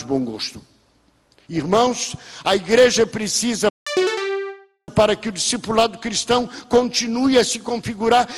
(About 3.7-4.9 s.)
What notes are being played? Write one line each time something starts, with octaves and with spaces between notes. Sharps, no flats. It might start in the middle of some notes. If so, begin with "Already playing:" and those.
D5
F#4
A4
G4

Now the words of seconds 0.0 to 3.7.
bom gosto. Irmãos, a igreja precisa,